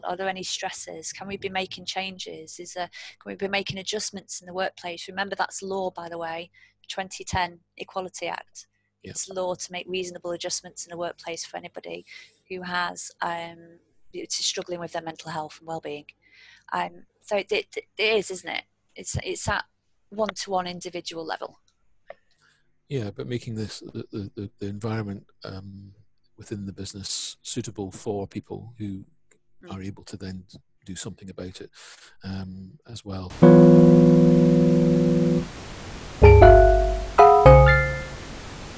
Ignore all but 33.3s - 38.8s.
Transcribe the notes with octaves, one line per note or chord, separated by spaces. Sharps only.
E3 F#3 B3 F4 B4 C#5
C#2 G2 G#4 A5 D7
G1 F#4 E5 F5 F#6
G#4 F5 F#5 B5 D#6 E6
B1 C#3 C5 G#5 D#6 C#7
F6 A6 C7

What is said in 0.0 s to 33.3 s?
Are there any stresses? Can we be making changes? Is there, can we be making adjustments in the workplace? Remember, that's law, by the way, 2010 Equality Act. Yeah. It's law to make reasonable adjustments in the workplace for anybody who has um, struggling with their mental health and well-being. Um, so it, it, it is, isn't it? It's it's at one-to-one individual level. Yeah, but making this the, the, the, environment um, within the business suitable for people who Mm. are able to then do something about it um, as well.